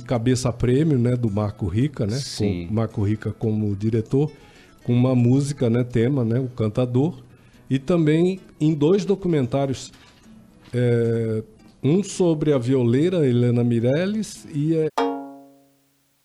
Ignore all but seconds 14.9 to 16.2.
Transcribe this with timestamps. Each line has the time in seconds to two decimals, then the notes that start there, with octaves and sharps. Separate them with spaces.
14.98 C#3 C#4 A#4